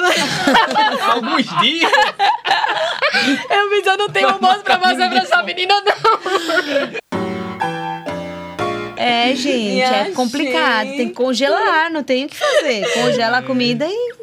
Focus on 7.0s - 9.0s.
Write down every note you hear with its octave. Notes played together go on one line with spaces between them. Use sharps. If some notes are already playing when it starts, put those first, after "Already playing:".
F#2 A2 F#3 G3
E3 B4 G5 A5 G#6
F2 D4
A#1 G#3 F4 F5 C#6